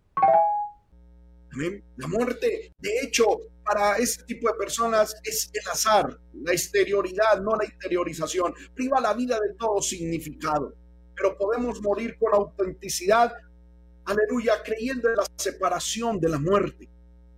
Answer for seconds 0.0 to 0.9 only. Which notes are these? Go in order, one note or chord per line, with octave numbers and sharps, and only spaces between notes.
C#6
G5
E5
G#5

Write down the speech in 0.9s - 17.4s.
La muerte, de hecho, para este tipo de personas es el azar, la exterioridad, no la interiorización. Priva la vida de todo significado. Pero podemos morir con autenticidad, aleluya, creyendo en la separación de la muerte.